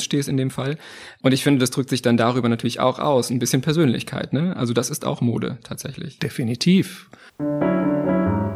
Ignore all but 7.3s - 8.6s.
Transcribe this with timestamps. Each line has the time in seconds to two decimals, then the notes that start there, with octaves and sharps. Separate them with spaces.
7.39 D3
7.61 F#3 C#4 E4
7.82 D3
8.04 F#3 C#4 E4
8.26 G#2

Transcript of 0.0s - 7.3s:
stehst in dem Fall. Und ich finde, das drückt sich dann darüber natürlich auch aus. Ein bisschen Persönlichkeit, ne? Also das ist auch Mode tatsächlich. Definitiv.